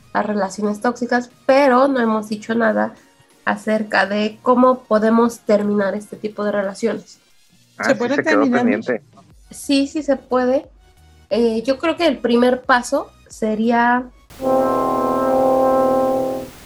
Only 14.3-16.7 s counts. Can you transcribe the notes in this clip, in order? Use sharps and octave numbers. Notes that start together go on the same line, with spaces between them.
E2 B2 C4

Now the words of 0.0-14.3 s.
las relaciones tóxicas, pero no hemos dicho nada acerca de cómo podemos terminar este tipo de relaciones. Ah, ¿Se puede terminar? Sí, sí se puede. Eh, yo creo que el primer paso sería,